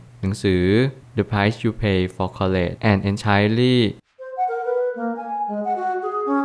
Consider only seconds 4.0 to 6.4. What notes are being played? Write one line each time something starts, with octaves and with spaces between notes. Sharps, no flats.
C5
F#5
A#4
B4
A#3
G#5
G#3
F#5
F#4
G#4
C#4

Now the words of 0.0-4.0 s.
หนังสือ The Price You Pay for College and Entirely